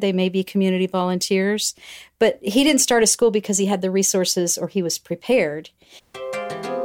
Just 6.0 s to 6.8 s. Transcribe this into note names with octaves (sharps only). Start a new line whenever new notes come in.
G4 C5 E5
G#3 G4 G#4 D5 F5 G5
E3 G4
B3 C4 F4 G4 G#4